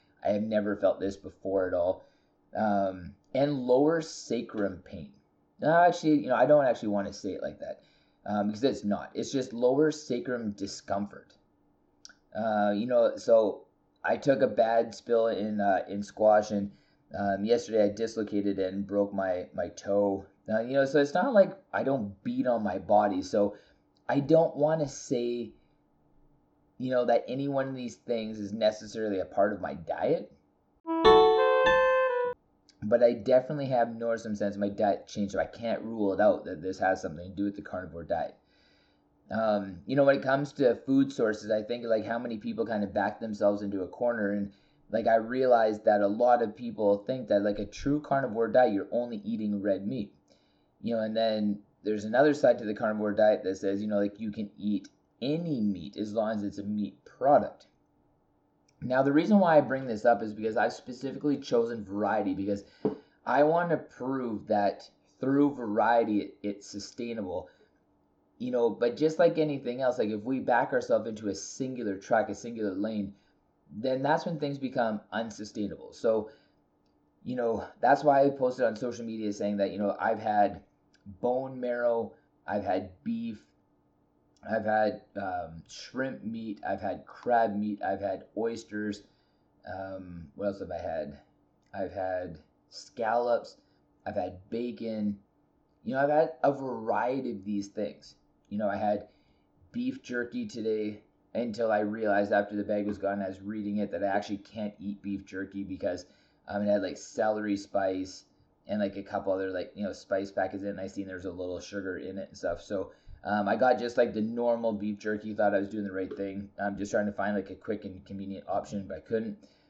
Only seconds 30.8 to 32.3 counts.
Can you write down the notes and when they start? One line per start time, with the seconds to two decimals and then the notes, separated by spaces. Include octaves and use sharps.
30.87 E4
31.05 F#4 A4
31.38 C5
31.66 A5
32.09 B4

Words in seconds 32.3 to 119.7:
But I definitely have noticed some sense my diet changed, so I can't rule it out that this has something to do with the carnivore diet. Um, you know, when it comes to food sources, I think like how many people kind of back themselves into a corner and like I realized that a lot of people think that like a true carnivore diet, you're only eating red meat. You know, and then there's another side to the carnivore diet that says, you know, like you can eat any meat as long as it's a meat product. Now, the reason why I bring this up is because I've specifically chosen variety because I want to prove that through variety it, it's sustainable. You know, but just like anything else, like if we back ourselves into a singular track, a singular lane, then that's when things become unsustainable. So, you know, that's why I posted on social media saying that, you know, I've had bone marrow, I've had beef, I've had um, shrimp meat. I've had crab meat. I've had oysters. Um, what else have I had? I've had scallops. I've had bacon. You know, I've had a variety of these things. You know, I had beef jerky today until I realized after the bag was gone, I was reading it that I actually can't eat beef jerky because um, it had like celery spice and like a couple other like you know spice packets in it. And I seen there's a little sugar in it and stuff. So um, I got just like the normal beef jerky. Thought I was doing the right thing. I'm just trying to find like a quick and convenient option, but I couldn't.